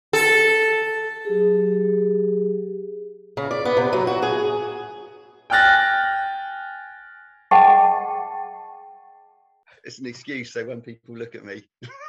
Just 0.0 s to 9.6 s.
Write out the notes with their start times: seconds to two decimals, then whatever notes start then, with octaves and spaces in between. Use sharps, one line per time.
0.13 A4
1.25 F#3 G4 G#4
3.37 C#3
3.51 D5
3.65 B3
3.77 C3
3.93 F#3
4.07 F#4
4.22 G#4
5.50 G5 G#5 F6 F#6 A6 A#6
7.51 G#4 D#5 F#5 G5 A5 C#6